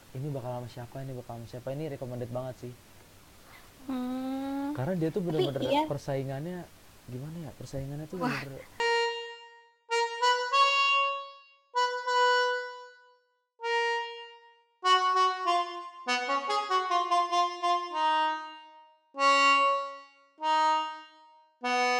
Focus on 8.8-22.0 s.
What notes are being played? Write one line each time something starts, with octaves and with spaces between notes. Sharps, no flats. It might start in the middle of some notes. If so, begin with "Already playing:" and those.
Already playing: A#4
A#4
B4
C#5
B4
B4
A#4
F#4
F#4
F4
B3
C#4
G#4
F#4
F4
F4
F4
F4
D#4
C#4
D#4
B3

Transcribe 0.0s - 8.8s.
ini bakal sama siapa ini bakal sama siapa ini recommended banget sih Hmm. karena dia tuh bener-bener iya. persaingannya gimana ya persaingannya tuh Wah. bener